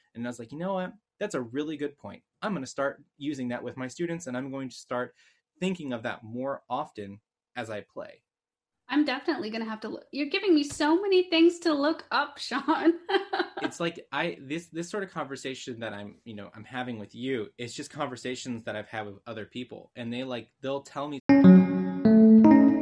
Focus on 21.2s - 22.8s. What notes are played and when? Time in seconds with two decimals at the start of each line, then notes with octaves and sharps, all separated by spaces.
21.29 C#4
21.44 F#3
22.05 A3
22.45 D#4
22.51 C#4